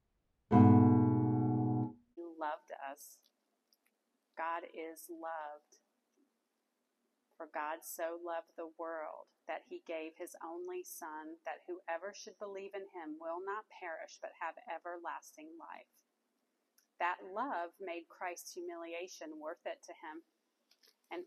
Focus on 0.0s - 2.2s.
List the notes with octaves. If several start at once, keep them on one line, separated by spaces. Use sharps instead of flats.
G#2 B2 A3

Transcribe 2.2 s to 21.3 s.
loved us. God is loved. For God so loved the world that he gave his only Son, that whoever should believe in him will not perish but have everlasting life. That love made Christ's humiliation worth it to him. And